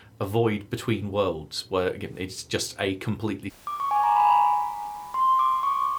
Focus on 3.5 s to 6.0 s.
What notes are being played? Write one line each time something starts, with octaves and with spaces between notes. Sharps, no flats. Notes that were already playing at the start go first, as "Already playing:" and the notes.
D6
C#6
G#5
A#5
B5
C6
D6
C#6